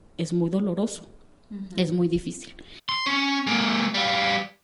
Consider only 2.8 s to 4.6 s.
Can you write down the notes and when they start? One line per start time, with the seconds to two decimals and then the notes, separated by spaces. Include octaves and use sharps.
2.89 C6
3.06 C#4
3.47 G#3 A#3
3.94 G3 F5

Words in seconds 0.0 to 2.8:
es muy doloroso. Es muy difícil.